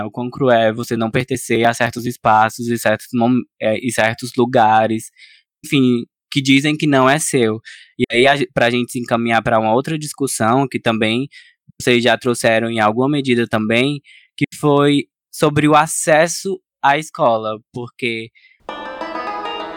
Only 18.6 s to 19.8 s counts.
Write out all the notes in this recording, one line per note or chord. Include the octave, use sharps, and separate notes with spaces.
D4
C4
E4
B3
G#4
A#4
E3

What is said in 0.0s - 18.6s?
O quão cruel é você não pertencer a certos espaços e certos, é, e certos lugares, enfim, que dizem que não é seu. E aí, a, pra gente se encaminhar para uma outra discussão, que também vocês já trouxeram em alguma medida também, que foi sobre o acesso à escola, porque